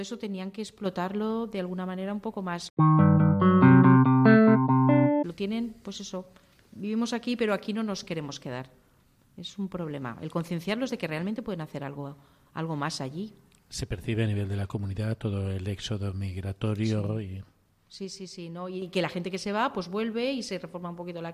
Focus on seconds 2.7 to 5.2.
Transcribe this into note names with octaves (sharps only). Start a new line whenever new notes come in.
D#3
G2
G2
F#3
C3
C3
C3
A3
C3
C3
D4